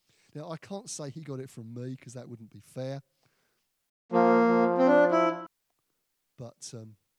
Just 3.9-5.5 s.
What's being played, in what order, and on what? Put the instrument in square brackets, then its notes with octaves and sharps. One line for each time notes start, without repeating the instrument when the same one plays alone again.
[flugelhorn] F3 [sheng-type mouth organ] A#3
[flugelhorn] F3
[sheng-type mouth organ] C4
D4
E4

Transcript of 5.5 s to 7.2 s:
But um,